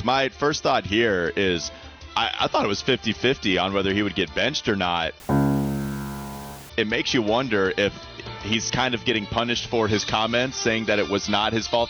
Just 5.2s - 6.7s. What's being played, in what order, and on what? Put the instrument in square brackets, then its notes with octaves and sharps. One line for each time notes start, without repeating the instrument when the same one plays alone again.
[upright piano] C#2